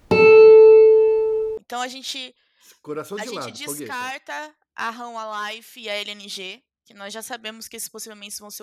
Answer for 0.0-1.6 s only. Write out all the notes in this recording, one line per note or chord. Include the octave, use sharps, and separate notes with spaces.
A4